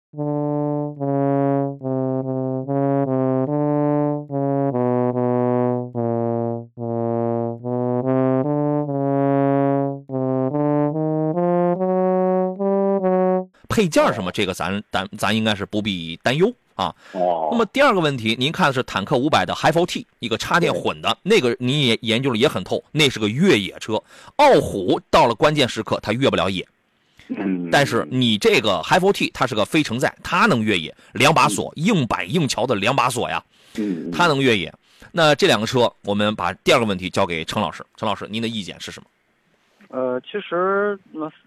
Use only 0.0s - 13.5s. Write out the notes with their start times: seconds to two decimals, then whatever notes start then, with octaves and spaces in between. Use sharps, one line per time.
0.16 D3
0.99 C#3
1.82 C3
2.23 C3
2.65 C#3
3.07 C3
3.48 D3
4.30 C#3
4.72 B2
5.14 B2
5.96 A#2
6.78 A#2
7.62 B2
8.03 C3
8.44 D3
8.87 C#3
10.10 C3
10.51 D3
10.94 D#3
11.34 F3
11.76 F#3
12.58 G3
13.00 F#3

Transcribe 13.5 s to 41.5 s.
配件什么，这个咱咱咱应该是不必担忧啊。哦。那么第二个问题，您看的是坦克五百的 Hi4T，一个插电混的，那个你也研究了也很透，那是个越野车。傲虎到了关键时刻，它越不了野。嗯。但是你这个 Hi4T，它是个非承载，它能越野，两把锁，硬板硬桥的两把锁呀。嗯。它能越野。那这两个车，我们把第二个问题交给程老师。程老师，您的意见是什么？呃，其实那